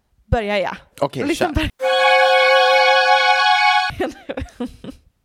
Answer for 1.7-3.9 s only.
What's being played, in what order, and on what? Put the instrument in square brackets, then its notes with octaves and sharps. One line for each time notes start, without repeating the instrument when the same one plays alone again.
[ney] C5 [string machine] F#5 G#5 C#6